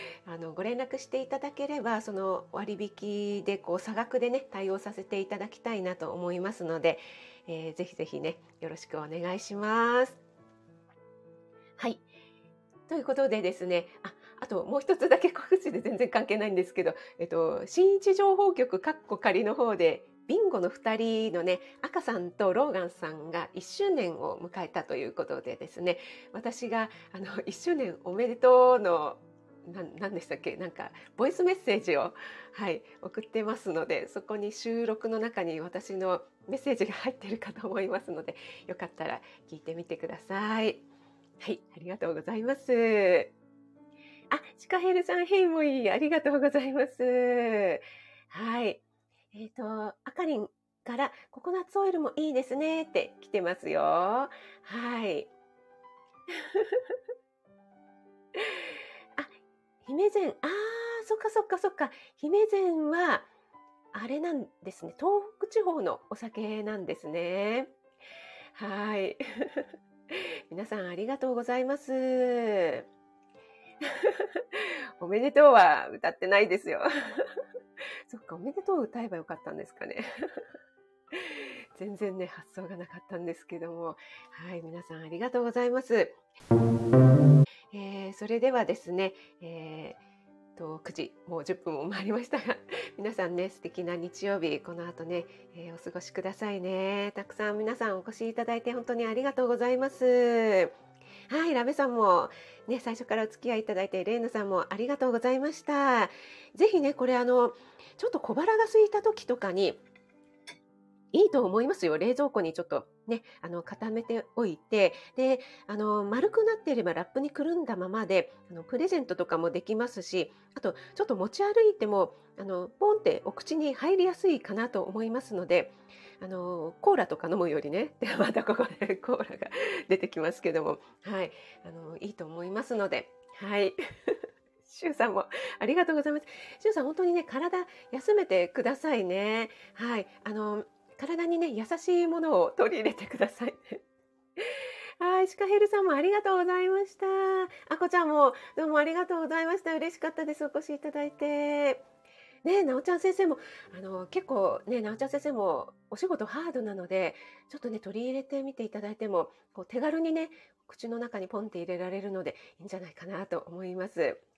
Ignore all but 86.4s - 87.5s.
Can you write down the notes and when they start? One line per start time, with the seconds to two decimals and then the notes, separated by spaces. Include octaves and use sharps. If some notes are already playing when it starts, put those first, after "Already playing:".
86.51 A#2
86.93 C3
87.14 D3